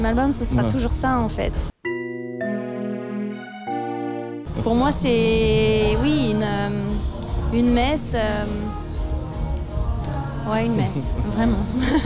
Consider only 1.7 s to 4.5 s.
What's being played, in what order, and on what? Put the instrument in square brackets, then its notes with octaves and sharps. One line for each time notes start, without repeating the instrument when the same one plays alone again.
[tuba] B2 [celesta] F4 B6 F7
[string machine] G#3 [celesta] E5
[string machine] F#5
[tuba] A#2 [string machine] D4 [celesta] G5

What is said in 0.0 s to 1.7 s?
album, ce sera Ouais. toujours ça en fait.